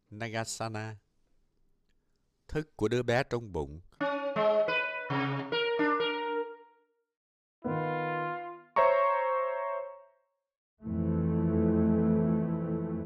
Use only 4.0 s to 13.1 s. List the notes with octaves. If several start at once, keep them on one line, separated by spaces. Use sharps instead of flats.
C#4
G#3
B4
C3
A#4
D4
A#4
D#3 B3 F4
C5 C#5 E5 A#5 C#6
F2 E3 A3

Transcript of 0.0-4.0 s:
Nagasana, thức của đứa bé trong bụng